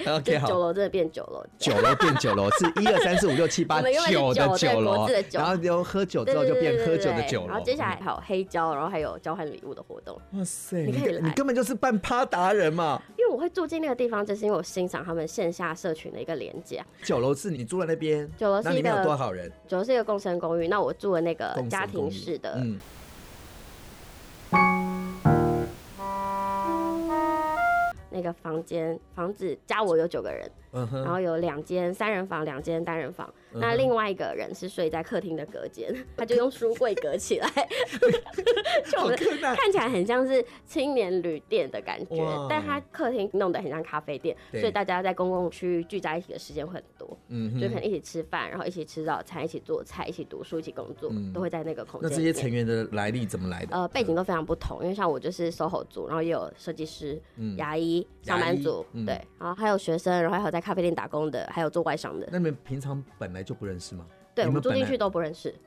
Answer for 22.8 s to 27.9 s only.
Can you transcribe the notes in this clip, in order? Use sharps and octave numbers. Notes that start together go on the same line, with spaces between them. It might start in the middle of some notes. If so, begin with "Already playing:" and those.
F#3 G#5 C#6 D6 C#7
D#2 A#2
G3
E4
D#4
F5